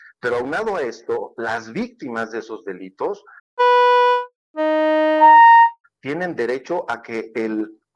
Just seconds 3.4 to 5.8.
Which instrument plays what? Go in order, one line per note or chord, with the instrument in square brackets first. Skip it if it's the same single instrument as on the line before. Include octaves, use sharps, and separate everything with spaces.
[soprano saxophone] B4
D#4
[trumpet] A#5